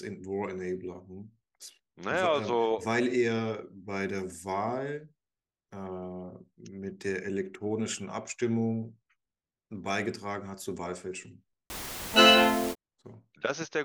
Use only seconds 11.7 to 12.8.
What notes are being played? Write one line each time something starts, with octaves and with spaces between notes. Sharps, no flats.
A3 C4 F4 E6 F#6